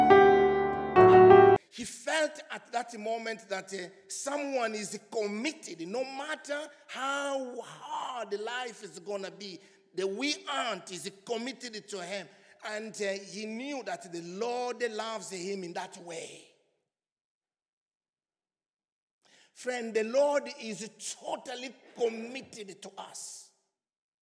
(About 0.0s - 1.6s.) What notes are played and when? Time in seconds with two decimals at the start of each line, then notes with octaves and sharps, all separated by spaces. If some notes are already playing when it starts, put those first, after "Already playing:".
Already playing: D2 D3 A3 F#5
0.10 G4
0.96 A2 F#3 A3 F#4
1.13 F#4
1.30 G4